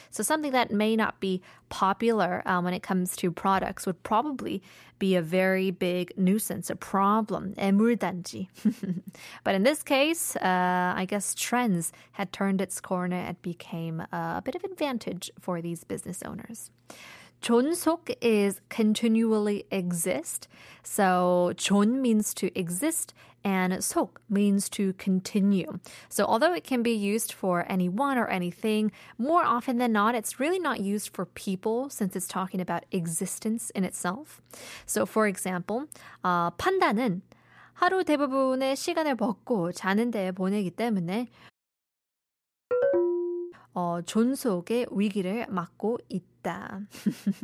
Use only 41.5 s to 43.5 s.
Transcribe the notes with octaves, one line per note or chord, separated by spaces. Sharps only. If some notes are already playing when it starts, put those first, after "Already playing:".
B4
C#5
F4